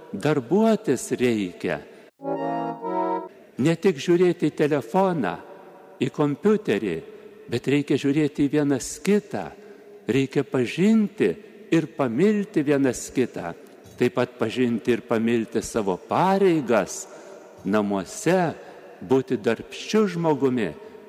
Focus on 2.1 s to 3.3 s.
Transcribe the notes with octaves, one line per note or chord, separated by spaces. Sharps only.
E3 G3 C#4
E3 A#3 C#4 A#5
F#3 E4 A#4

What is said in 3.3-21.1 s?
ne tik žiūrėti į telefoną, į kompiuterį, bet reikia žiūrėti į vienas kitą, reikia pažinti ir pamilti vienas kitą, taip pat pažinti ir pamilti savo pareigas, namuose, būti darbščiu žmogumi